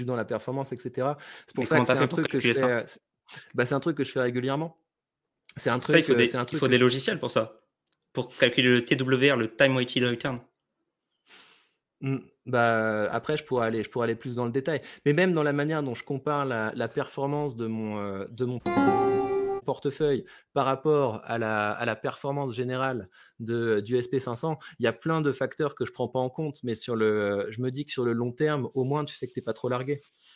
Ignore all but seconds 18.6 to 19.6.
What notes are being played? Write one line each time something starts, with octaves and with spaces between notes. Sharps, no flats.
F4
C#4
G4